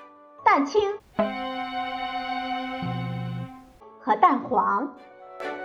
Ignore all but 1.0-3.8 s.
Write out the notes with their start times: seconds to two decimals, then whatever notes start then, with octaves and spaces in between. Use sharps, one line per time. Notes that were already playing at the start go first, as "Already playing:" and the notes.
1.19 G#3 C4 E5 F#5
2.82 B2 F3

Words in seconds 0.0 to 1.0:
蛋清